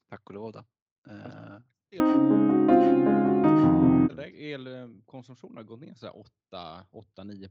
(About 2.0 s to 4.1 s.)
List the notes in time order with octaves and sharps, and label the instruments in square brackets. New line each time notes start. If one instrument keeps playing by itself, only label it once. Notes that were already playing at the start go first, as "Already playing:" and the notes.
Already playing: [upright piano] C4 [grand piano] D#4
[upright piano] C#3
G#3
F#4
[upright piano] C4 [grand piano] F4
[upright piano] C#3
G#3
F#4
[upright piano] D#3 [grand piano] D#4
[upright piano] F2
C3